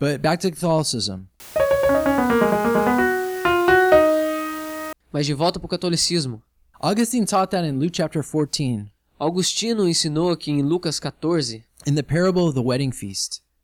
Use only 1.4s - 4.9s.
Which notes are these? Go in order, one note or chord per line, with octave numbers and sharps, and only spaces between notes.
D#5
C#5
C#5
C#5
C#4
D#4
C#4
B3
A#3
G#3
G#3
A#3
G#3
B3
F#4
F4
F#4
D#4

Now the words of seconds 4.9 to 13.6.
Mas de volta para o catolicismo. Augustine taught that in Luke chapter 14, Augustino ensinou que em Lucas 14, in the parable of the wedding feast,